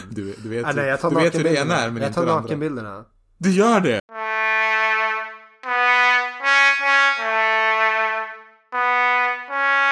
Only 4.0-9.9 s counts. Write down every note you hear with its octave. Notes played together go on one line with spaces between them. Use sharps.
A3
B3
C#4
C#4
A3
B3
C#4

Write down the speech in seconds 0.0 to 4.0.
Du, du vet, Ah, nej, jag tar du vet hur det ena är men Jag inte tar nakenbilderna. Du gör det!